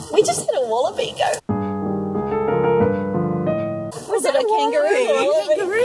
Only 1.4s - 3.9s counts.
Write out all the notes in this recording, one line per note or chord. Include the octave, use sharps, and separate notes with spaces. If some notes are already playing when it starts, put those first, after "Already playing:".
G2 G#4
D#3 G3
C#2 G#4
A4
C#3 F3 A#4
A#4
G2 B4
D3 F3
A2 D#5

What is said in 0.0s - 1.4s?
We just had a wallaby go.